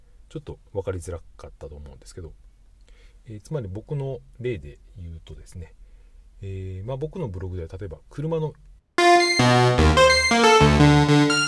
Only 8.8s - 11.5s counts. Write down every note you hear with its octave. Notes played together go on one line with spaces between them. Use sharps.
F4
C7
B2
D#2
C5
C7
A#3
A4
D2
D3
D3
F6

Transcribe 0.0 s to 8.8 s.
ちょっと分かりづらかったと思うんですけど、えー、つまり僕の例で言うとですね、えー、まあ、僕のブログでは例えば車の